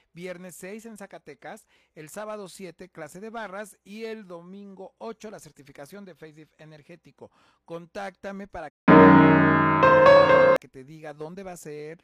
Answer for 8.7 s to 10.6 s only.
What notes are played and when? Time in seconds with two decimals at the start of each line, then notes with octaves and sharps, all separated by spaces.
8.88 F#2 D#3 G#3
9.83 C5
10.06 C#5
10.29 C5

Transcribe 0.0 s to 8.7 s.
viernes 6 en Zacatecas, el sábado 7 clase de barras y el domingo 8 la certificación de FaceIF energético. Contáctame para